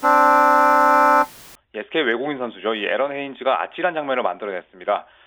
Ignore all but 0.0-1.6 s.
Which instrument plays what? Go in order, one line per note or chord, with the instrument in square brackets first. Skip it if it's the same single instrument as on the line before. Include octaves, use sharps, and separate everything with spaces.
[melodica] C4 D4